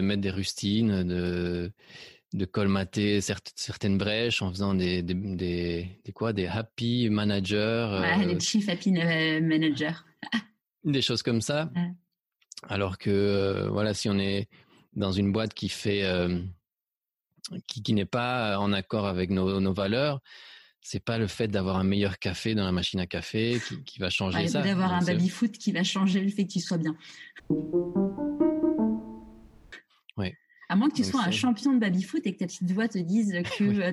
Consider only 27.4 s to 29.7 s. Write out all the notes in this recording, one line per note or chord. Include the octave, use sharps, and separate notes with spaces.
D#3
F3
G3
D4
D#4
D#4
A3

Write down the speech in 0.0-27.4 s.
mettre des rustines, de, de colmater certaines brèches en faisant des, des, des, quoi, des happy managers. Ouais, les euh, chief happy managers. des choses comme ça. Alors que, euh, voilà, si on est dans une boîte qui fait, euh, qui, qui n'est pas en accord avec nos, nos valeurs, c'est pas le fait d'avoir un meilleur café dans la machine à café qui, qui va changer ouais, ça. D'avoir un baby foot qui va changer le fait que tu sois bien.